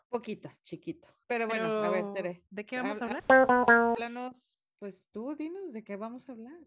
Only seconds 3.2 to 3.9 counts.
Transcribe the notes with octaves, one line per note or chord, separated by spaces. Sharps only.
C4
B3
A#3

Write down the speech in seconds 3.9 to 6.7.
Háblanos, pues tú dinos de qué vamos a hablar.